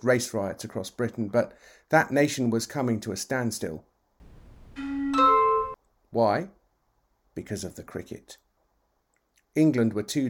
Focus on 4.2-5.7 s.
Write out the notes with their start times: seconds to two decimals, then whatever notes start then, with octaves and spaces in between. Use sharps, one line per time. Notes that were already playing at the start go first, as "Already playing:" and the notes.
4.77 C#4
5.14 C5 E6
5.26 A4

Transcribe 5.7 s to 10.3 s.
Why? Because of the cricket. England were two